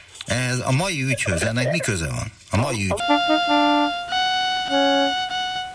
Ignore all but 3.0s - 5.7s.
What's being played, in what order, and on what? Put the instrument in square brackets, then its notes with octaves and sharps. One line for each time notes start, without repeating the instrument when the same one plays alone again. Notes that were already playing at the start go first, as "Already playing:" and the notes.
Already playing: [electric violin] F5
[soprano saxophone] D4
D#4
D4
[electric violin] F#5
[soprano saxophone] C#4 [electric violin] F#5
[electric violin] F#5